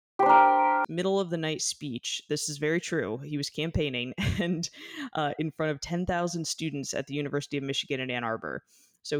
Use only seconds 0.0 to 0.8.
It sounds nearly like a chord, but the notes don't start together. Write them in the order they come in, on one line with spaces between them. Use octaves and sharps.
G4 C5 D4 A#4